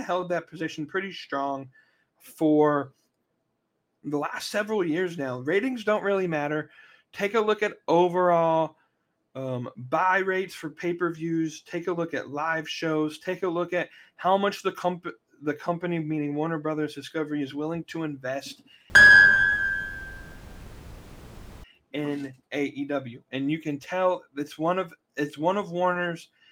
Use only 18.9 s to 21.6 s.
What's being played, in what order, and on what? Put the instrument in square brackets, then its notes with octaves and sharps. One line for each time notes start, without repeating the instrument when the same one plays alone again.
[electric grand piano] G6 G#6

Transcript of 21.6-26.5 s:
in AEW, and you can tell it's one of it's one of Warner's